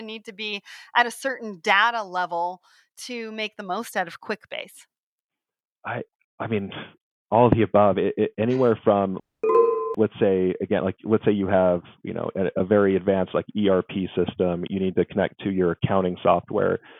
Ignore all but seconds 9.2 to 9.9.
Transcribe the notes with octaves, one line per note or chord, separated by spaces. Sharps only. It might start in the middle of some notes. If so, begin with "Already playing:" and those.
A4
F#4
A#4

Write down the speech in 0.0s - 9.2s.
of need to be at a certain data level to make the most out of QuickBase? I I mean, all of the above it, it, anywhere from